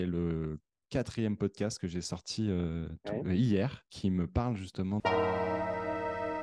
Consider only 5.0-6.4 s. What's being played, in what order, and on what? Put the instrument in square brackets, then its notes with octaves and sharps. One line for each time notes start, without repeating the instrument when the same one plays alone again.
[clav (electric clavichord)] F#2 A2 [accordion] D#4 E5 [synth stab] A#4